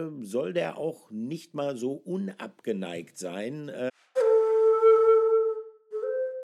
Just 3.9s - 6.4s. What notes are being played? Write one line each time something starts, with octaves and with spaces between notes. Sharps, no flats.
C5
A4
A4
C5